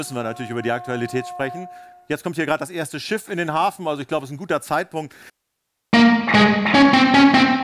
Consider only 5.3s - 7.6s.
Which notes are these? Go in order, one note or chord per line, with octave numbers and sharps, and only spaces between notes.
A#3
G#3
C#4
C4
C#4
C4